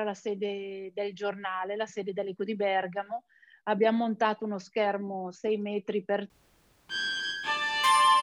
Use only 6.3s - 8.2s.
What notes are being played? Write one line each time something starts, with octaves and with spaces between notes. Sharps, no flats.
G6 G#6
D5 A5
C6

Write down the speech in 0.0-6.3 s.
la sede del giornale, la sede dell'Eco di Bergamo, abbiamo montato uno schermo 6 metri per